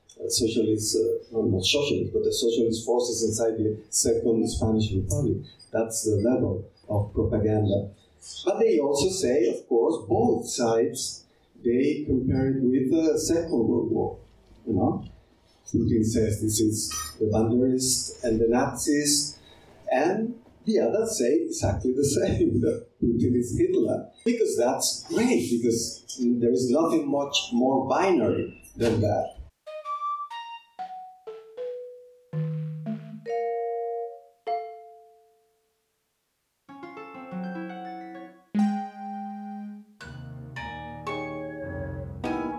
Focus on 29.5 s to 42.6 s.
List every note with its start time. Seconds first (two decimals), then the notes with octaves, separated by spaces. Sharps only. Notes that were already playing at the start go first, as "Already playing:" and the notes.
29.67 D#5
29.84 D6
30.30 A#5
30.79 F#5
31.27 A4
31.57 B4
32.33 D#3
32.86 A3
33.26 A#4 C#5 F5
34.47 A4 F5
36.69 C#4
36.83 F4
36.97 A4
37.14 C4
37.31 F#3
37.43 G6
37.55 E4
37.69 F#5
37.85 A6
38.01 B6
38.14 C#5
38.55 G#3 G5
40.01 D#2 C3 F#6
40.56 D#2 A#2 D5 G#5 A#5
41.07 D#4 G4 G#4 C#5 C#6
41.62 G1 C2 F2
42.24 A1 A#3 B3 C#4 D#4 E4 G4 G#5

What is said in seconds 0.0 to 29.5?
uh, socialist, uh, not socialist, but the socialist forces inside the Second Spanish Republic. That's the level of propaganda. But they also say, of course, both sides, they compare it with the Second World War. You know, Putin says this is the Banderists and the Nazis, and the others say exactly the same that Putin is Hitler. Because that's great, because there is nothing much more binary than that.